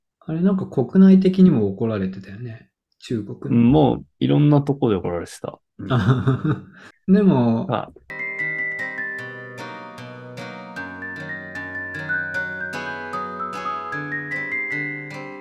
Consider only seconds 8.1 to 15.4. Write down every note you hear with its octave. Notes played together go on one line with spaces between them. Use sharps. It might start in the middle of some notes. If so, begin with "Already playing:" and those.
Already playing: D#3 G3 C4 A#6 B6
C7
D#3 B6
B6
B6
G3 C4 A#6
A6
B2
F#3 A#3 D#4 F#4
B2
F#3 A#3 D#4 F#4
F#2 G6
A6
D#3 F#3
A#6
F#2 A6
A6
D#3 F#3 G#6
F#6
G6
F#3 F#6
G6
B3 E4 G#4 C#5
G6
F#3 D#6
E6
B3 E4 G#4 C#5
D#6
D3 G#6
A#6
G3 C4 B6
C7
D3 B6
G3 C4